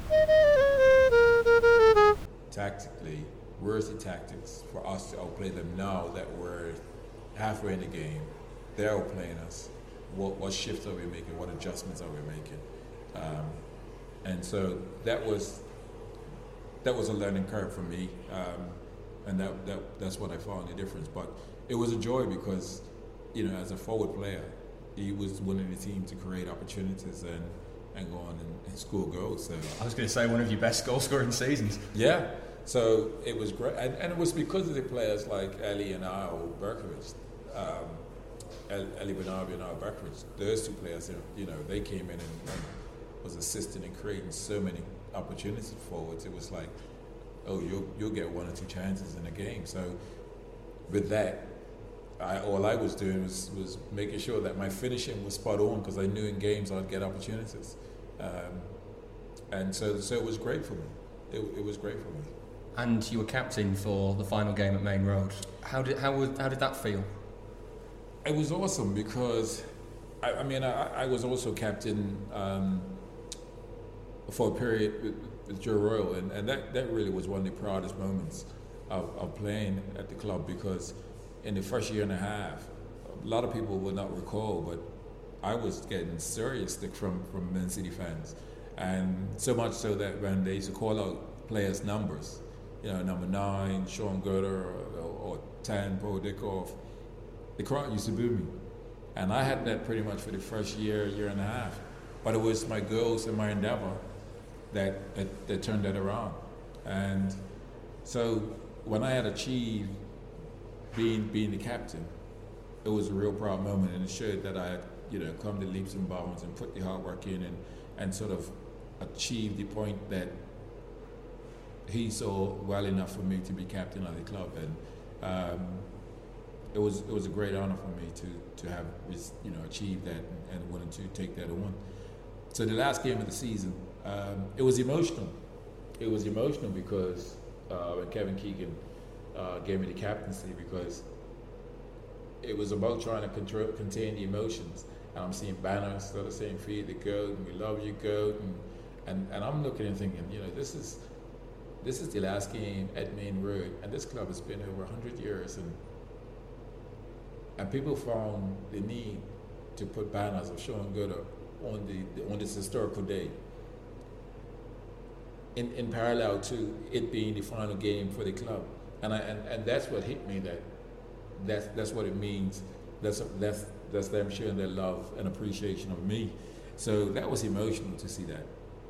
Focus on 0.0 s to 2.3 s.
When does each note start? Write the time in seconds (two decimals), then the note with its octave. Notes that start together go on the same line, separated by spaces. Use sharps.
0.10 D#5
0.28 D#5
0.44 D5
0.56 C5
0.61 C#5
0.77 C5
1.11 A#4
1.45 A#4
1.62 A#4
1.79 A4
1.95 G#4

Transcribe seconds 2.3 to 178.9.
tactically worse tactics for us to outplay them now that we're halfway in the game. They're outplaying us. What, what shifts are we making? What adjustments are we making? Um, and so that was that was a learning curve for me, um, and that, that that's what I found the difference. But it was a joy because, you know, as a forward player, he was winning the team to create opportunities and and go on and, and score goals. So I was going to say one of your best goal scoring seasons. Yeah, so it was great, and, and, it was because of the players like Eli and Al Berkovic. Um, Eli Benarbia and Al Berkovic, those two players, you know, they came in and, and was assisting in creating so many opportunities forwards. It was like, oh, you'll you'll get one or two chances in a game. So with that, I, all I was doing was was making sure that my finishing was spot on because I knew in games I'd get opportunities, um, and so so it was great for me. It, it was great for me. And you were captain for the final game at Maine Road. How did how how did that feel? It was awesome because, I, I mean, I, I, was also captain. Um, for a period with, with Joe Royle, and, and that, that really was one of the proudest moments of, of playing at the club because in the first year and a half, a lot of people would not recall, but I was getting serious stick from, from Man City fans. And so much so that when they used to call out players' numbers, you know, number nine, Shaun Goater, or, or 10, Paul Dickov, the crowd used to boo me. And I had that pretty much for the first year, year and a half. But it was my goals and my endeavor that, that, that turned that around. And so when I had achieved being, being the captain, it was a real proud moment and it showed that I had, you know, come to leaps and bounds and put the hard work in and, and sort of achieved the point that he saw well enough for me to be captain of the club. And um, it was it was a great honor for me to to have you know achieved that and, and wanted to take that on. So the last game of the season, um, it was emotional. It was emotional because uh, when Kevin Keegan uh, gave me the captaincy because it was about trying to control, contain the emotions. And I'm seeing banners that are saying "Feed the goat" and "We love you, goat," and, and and I'm looking and thinking, you know, this is this is the last game at Maine Road, and this club has been over 100 years, and and people found the need to put banners of Shaun Goater on the on this historical day. In, in parallel to it being the final game for the club, and I and, and that's what hit me that that's that's what it means. That's that's that's them showing their love and appreciation of me. So that was emotional to see that.